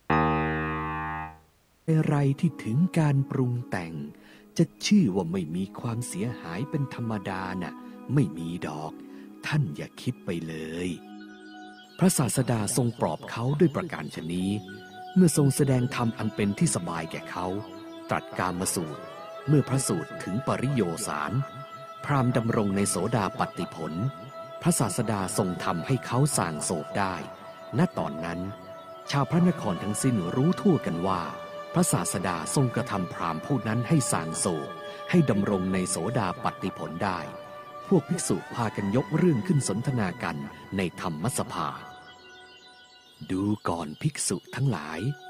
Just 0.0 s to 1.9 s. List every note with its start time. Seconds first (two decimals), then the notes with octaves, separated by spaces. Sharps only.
0.10 D#2 D#6